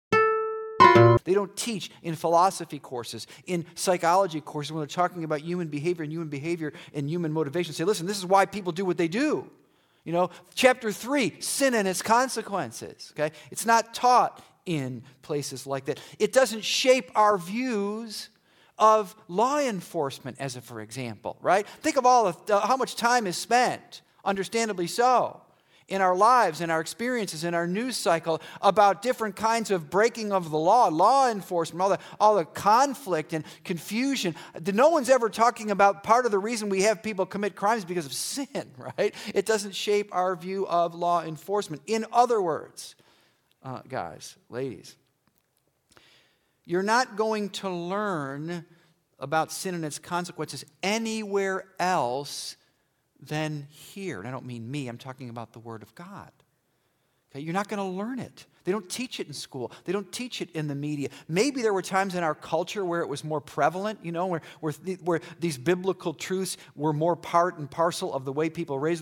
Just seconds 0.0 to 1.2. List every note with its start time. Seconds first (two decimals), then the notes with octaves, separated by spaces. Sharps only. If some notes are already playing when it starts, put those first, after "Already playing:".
0.12 A4
0.80 F4 F#4 B5 C6
0.95 A#2